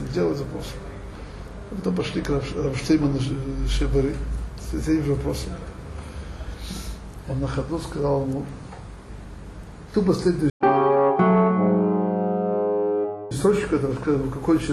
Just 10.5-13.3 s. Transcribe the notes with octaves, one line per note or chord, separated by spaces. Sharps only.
C#3 C#4 G4
F#3 A3
G#2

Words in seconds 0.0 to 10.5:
ним делать запрос. Потом пошли к Равштейману Шебары с этим же вопросом он на ходу сказал ему ту последнюю